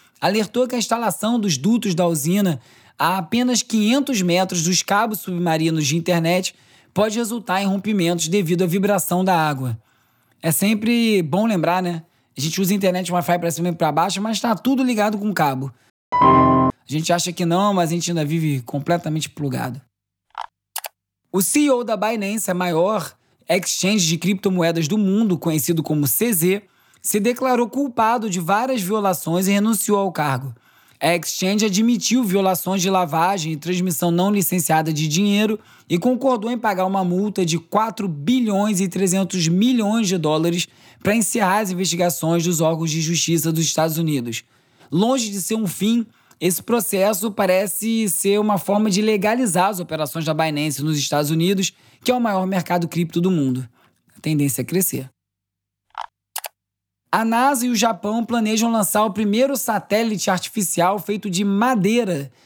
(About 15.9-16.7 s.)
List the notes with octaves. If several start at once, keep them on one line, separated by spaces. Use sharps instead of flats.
B5
F2 C3 D#3 C6